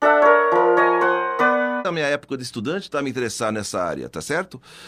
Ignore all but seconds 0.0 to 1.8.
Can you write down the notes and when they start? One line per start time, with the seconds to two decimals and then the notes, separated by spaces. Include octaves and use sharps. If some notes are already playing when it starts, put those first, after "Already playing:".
0.02 D4 A4 E5 F#5
0.22 A#4 C#5
0.52 F3 A#4
0.77 C#5 D#5 G#5
1.01 C5 F#5
1.39 B3 B4 D5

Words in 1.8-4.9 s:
a minha época de estudante, está me interessar nessa área, tá certo?